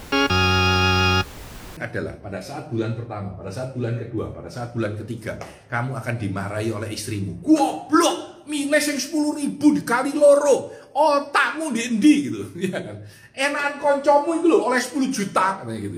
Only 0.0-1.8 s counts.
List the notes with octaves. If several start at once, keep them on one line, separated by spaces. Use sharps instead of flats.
C#4 G#4 F6
F#2 G#5 D#6 F6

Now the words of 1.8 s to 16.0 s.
adalah pada saat bulan pertama, pada saat bulan kedua, pada saat bulan ketiga, kamu akan dimarahi oleh istrimu. Goblok, minus yang 10 ribu dikali loro, otakmu di gitu. Ya kan? Enakan koncomu itu loh oleh 10 juta, katanya gitu